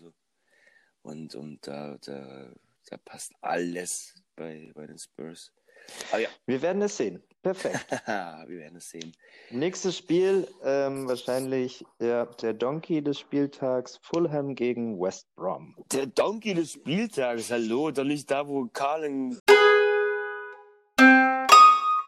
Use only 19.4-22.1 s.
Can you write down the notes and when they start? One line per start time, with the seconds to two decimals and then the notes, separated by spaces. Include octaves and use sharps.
19.48 G#4 B4
20.98 C4
21.49 C#6 D#6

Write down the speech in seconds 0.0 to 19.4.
so. Und, und da, da, da passt alles bei, bei den Spurs. Aber ja. Wir werden es sehen. Perfekt. Wir werden es sehen. Nächstes Spiel, ähm, wahrscheinlich ja, der Donkey des Spieltags, Fulham gegen West Brom. Der Donkey des Spieltags, hallo, doch nicht da, wo Carlin,